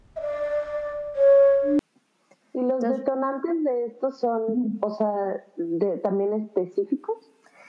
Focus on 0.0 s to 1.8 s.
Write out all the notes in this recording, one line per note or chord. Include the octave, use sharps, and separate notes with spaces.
E5
D5
C#5
D4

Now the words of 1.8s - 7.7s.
¿Y los detonantes de esto son, o sea, también específicos?